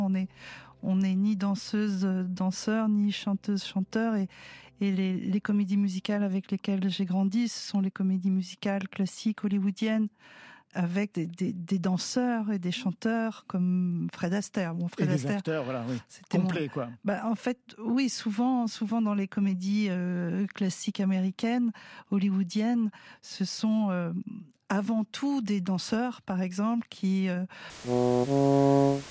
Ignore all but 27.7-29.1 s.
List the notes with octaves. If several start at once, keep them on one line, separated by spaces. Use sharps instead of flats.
B2
C#3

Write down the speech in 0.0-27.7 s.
on est on n'est ni danseuse, danseur, ni chanteuse, chanteur, et, et les, les comédies musicales avec lesquelles j'ai grandi, ce sont les comédies musicales classiques hollywoodiennes avec des, des, des danseurs et des chanteurs comme Fred Astaire. Bon, Et Fred des Astaire, acteurs, voilà, oui. mon- Complet, quoi. bah, en fait, oui, souvent, souvent dans les comédies euh, classiques américaines, hollywoodiennes, ce sont euh, avant tout des danseurs, par exemple, qui euh,